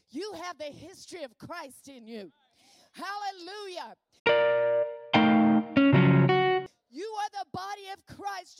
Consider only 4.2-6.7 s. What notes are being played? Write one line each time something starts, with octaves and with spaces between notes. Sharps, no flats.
A#4 D5
A3 D#4 A#4 F5 G5
C#4
C#3 F3 F#3 A3 C#4
F#4